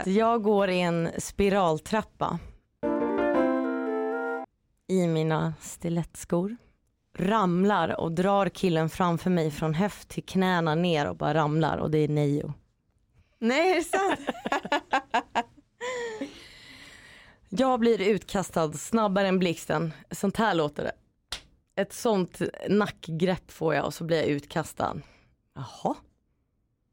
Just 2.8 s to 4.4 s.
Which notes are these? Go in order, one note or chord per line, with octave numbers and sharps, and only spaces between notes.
A#3 D4 E4
A#3 D4 F4
G4
D4 F4 D5
C4 E4 C5
C5
A#4
A4
A#4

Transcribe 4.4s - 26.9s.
i mina stilettskor ramlar och drar killen framför mig från höft till knäna ner och bara ramlar och det är Neo. Nej, är det sant? jag blir utkastad snabbare än blixten. Sånt här låter det. Ett sånt nackgrepp får jag och så blir jag utkastad. Jaha.